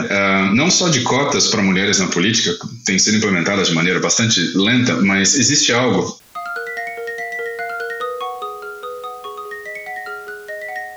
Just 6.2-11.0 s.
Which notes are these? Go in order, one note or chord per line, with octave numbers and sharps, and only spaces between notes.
F5 D#6
F6
A#4 F#6
B6
F5 A#6
C#7
A#4
A#6
F5 B6
B6
A#4
A#6
F5 F#6
F6
A#4 F#6
A#6
B4 D#6
F#5 C#6
G#4 D#6
G#4 F6
B4 D#6
F#5 D#6
G#4 C#6
D#6
G#4
A#6
D#5 B6
C#7
F#5 B6
A#6
G#4 F6
G#4 F#6
D#5 A#6
B6
F#5
A#6